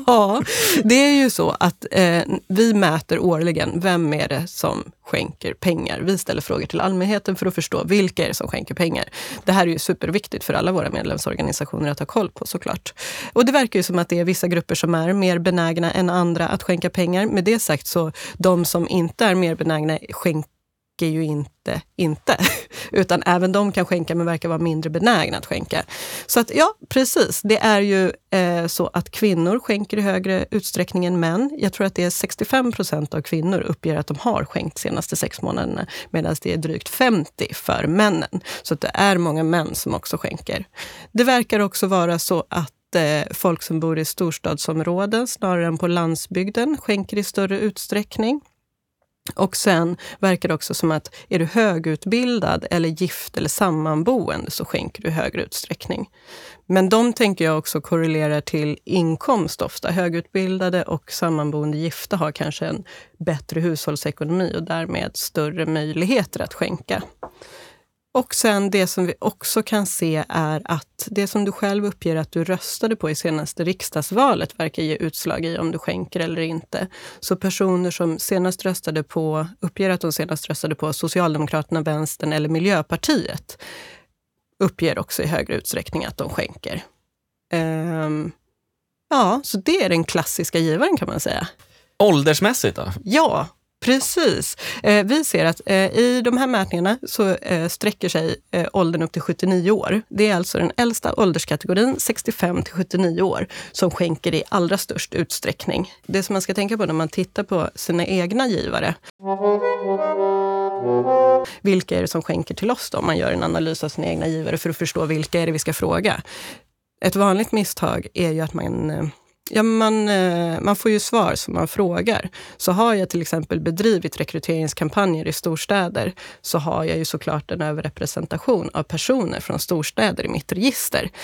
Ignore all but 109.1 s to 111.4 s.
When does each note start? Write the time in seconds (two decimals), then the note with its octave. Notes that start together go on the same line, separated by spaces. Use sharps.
109.22 G3
109.39 G#3
109.61 B4
109.81 G3
109.96 D#4
110.13 G3
110.78 B2
111.03 C4